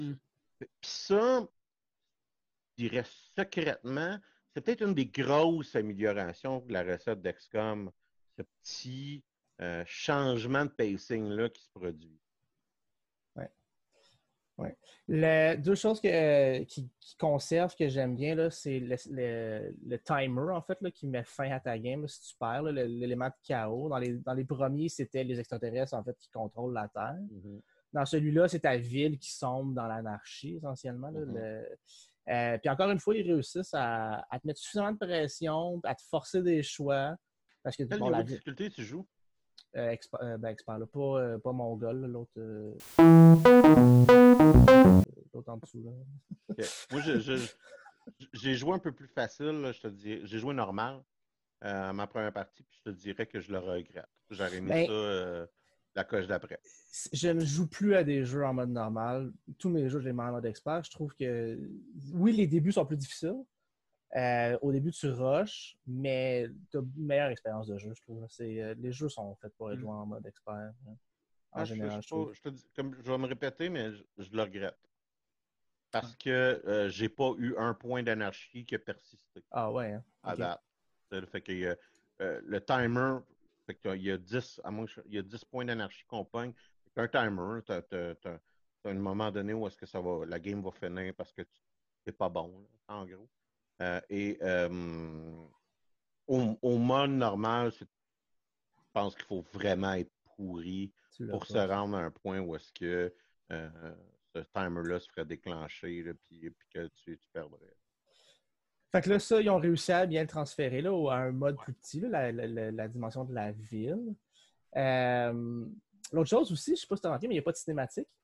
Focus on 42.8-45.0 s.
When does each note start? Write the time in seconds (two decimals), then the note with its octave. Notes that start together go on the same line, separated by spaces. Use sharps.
42.99 E3
43.45 B3
43.64 D#3
43.77 B2
44.09 B3
44.40 D#3
44.54 B1
44.68 C4
44.85 F#2